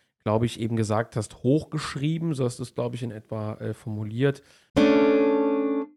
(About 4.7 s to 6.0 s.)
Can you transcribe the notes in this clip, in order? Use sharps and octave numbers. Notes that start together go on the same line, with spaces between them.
A3 C#4 D4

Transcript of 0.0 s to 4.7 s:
glaube ich, eben gesagt hast, hochgeschrieben. So hast du es, glaube ich, in etwa äh, formuliert.